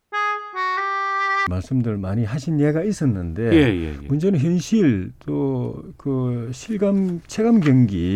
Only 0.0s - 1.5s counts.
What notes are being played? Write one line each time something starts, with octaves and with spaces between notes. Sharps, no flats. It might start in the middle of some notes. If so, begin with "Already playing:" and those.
G#4
F#4
G4